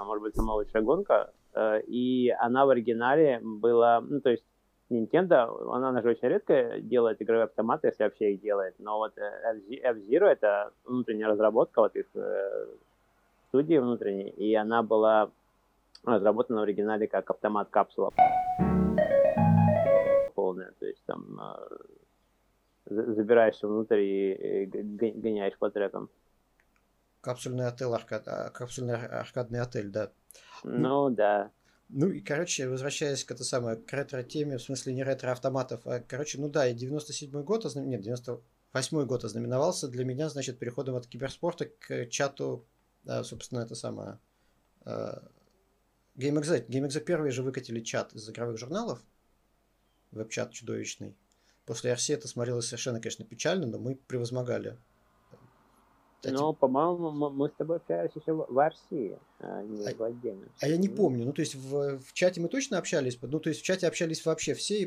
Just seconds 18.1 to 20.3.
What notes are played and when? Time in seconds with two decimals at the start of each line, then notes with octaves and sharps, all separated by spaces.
18.19 F#5
18.59 D#2 D#3 F#3 A3
18.98 D#5
19.11 C#5
19.25 D#5
19.37 G#2 E3 A3 G#5
19.57 G#5
19.68 D#5
19.76 E5
19.86 C#5
19.96 B4
20.06 C#5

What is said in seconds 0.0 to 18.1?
может быть, самая лучшая гонка. И она в оригинале была, ну, то есть Nintendo, она, она же очень редко делает игровые автоматы, если вообще их делает, но вот э, F-Zero это внутренняя разработка вот их э, студии внутренней, и она была разработана в оригинале как автомат-капсула